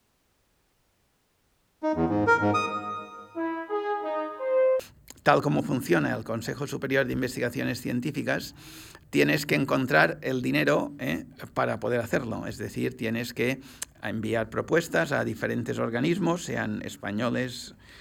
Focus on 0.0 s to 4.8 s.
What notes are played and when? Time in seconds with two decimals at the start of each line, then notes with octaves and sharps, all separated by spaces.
1.83 D#4
1.95 E2
2.09 G#2
2.27 A#4
2.41 G#2
2.54 D#6
3.36 E4
3.70 G#4
4.03 D#4
4.40 C5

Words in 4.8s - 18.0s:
tal como funciona el Consejo Superior de Investigaciones Científicas, tienes que encontrar el dinero ¿eh? para poder hacerlo. Es decir, tienes que enviar propuestas a diferentes organismos, sean españoles,